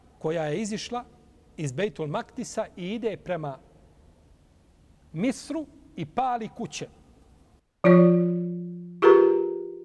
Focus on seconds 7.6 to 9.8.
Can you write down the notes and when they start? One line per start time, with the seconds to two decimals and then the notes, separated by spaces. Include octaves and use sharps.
7.84 F3 F4 C#5 D5
9.02 F4 G4 G#4 A#4 B4 A#5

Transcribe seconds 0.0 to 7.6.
koja je izišla iz Bejtul Maktisa i ide prema Misru i pali kuće.